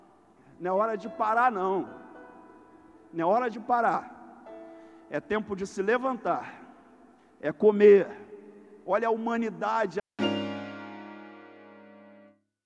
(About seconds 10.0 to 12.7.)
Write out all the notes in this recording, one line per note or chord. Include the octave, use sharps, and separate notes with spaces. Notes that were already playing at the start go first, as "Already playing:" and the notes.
G#2 C#4 D4 F4 A#4 F7